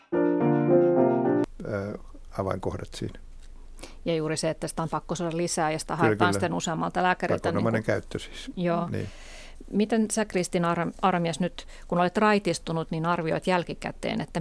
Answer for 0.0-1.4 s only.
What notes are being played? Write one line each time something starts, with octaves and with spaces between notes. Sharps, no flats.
F3 D4 A#4 D5
D3 A#3 D4 F4
F3 C4 F4
C3 A#3 F4 A#4
A#2 F3 D4 G4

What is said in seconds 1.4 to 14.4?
ö, avainkohdat siinä. Ja juuri se, että sitä on pakko saada lisää ja sitä haetaan sitten useammalta lääkäriltä. Pakonomainen niin kuin, käyttö siis. Joo. Niin. Miten sä Kristiina Armies nyt, kun olet raitistunut, niin arvioit jälkikäteen, että